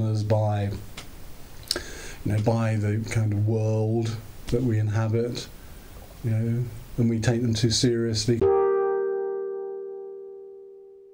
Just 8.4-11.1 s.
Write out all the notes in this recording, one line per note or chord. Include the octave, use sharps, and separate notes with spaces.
G4 A#4